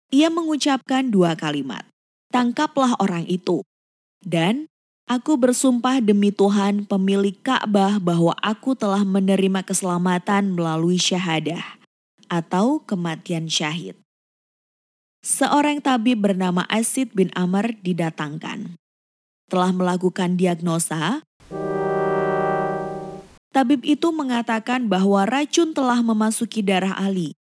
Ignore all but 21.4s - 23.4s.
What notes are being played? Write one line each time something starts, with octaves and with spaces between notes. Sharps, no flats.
D#3 F#3 G3 D#4 G4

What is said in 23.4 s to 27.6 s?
tabib itu mengatakan bahwa racun telah memasuki darah Ali